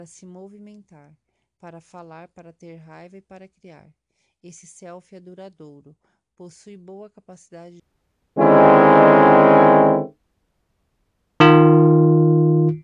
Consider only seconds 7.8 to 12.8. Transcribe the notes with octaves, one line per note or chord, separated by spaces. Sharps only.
D3 D#3 G#3 C4 C#4 E4
D#3 F4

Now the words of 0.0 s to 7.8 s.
se movimentar, para falar, para ter raiva e para criar. Esse self é duradouro, possui boa capacidade